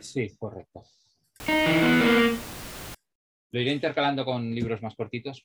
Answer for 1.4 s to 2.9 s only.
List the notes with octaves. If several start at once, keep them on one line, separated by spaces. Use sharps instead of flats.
D#4
E3
B3
A#3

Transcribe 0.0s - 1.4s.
Sí, correcto.